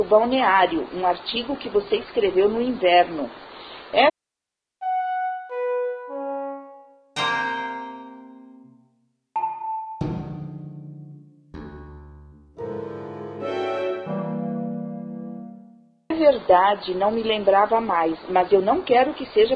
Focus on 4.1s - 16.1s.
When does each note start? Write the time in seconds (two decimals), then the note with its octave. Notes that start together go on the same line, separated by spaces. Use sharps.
4.82 F#5
5.51 B4
6.10 C#4
7.16 C3 A#3 C5 G5 A#5
9.36 A5
10.01 D3 D#3 F3 G#3
11.54 D2
12.57 G#2 D3 F3 G#3 E4 A#4 B4
13.40 C#4 D4 F#4 A4 B4 E5 G5
14.06 E3 G3 A#3